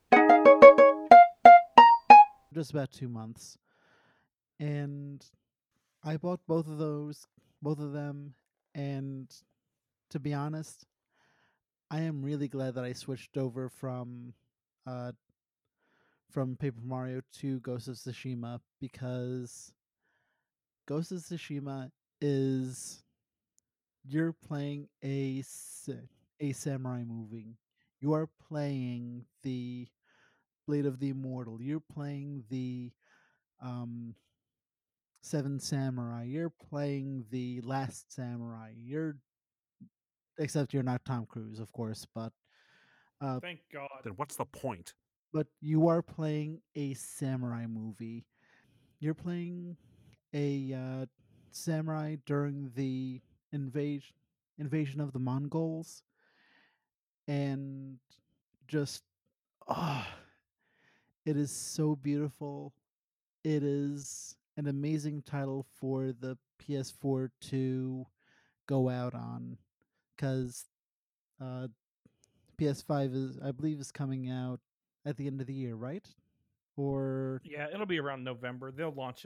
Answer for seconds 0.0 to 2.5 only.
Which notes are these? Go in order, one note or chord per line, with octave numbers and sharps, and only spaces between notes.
D#4 G#4 F#5
F5
C#5
C#5
C#5
F5
F5
A#5
G#5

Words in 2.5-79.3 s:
just about two months. And I bought both of those, both of them, and to be honest, I am really glad that I switched over from uh from Paper Mario to Ghost of Tsushima because Ghost of Tsushima is you're playing a a samurai movie. You are playing the Blade of the Immortal. You're playing the um, Seven Samurai. You're playing the Last Samurai. You're except you're not Tom Cruise, of course, but uh, Thank God. Then what's the point? but you are playing a samurai movie. You're playing a uh, samurai during the invasion invasion of the Mongols, and just ah, it is so beautiful. It is an amazing title for the PS4 to go out on, because uh, PS5 is I believe is coming out at the end of the year, right? Or Yeah, it'll be around November. They'll launch